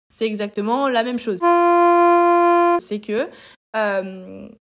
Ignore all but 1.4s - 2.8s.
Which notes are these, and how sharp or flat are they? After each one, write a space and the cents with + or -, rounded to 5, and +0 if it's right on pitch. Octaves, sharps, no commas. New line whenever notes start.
F4 -15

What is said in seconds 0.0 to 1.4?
C'est exactement la même chose.